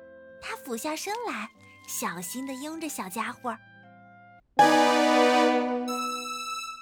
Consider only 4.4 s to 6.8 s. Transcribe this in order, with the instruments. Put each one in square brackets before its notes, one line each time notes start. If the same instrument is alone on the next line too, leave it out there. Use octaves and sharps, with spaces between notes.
[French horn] B3 [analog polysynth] D#4 B4 D5 [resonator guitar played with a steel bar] G#5
[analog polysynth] E6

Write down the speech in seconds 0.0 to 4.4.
他俯下身来，小心地拥着小家伙。